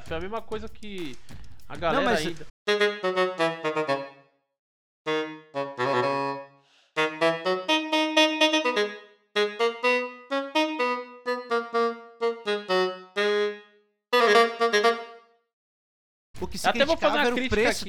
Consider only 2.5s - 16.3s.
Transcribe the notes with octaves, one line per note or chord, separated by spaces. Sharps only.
G#3
G#3
F#3
F#3
E3
D#3
D#3
C#3
D#3
C#3
B2
C#3
B2
C#3
D#3
E3
F#3
D#4
D#4
D#4
D#4
D#4
B3
G#3
G#3
A#3
B3
C#4
D#4
B3
B3
A#3
A#3
A#3
G#3
F#3
G#3
B3
A#3
G#3
A#3
A#3
G#3
A#3